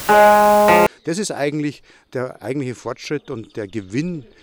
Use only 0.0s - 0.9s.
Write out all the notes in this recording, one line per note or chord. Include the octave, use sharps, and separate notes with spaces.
G#3
F3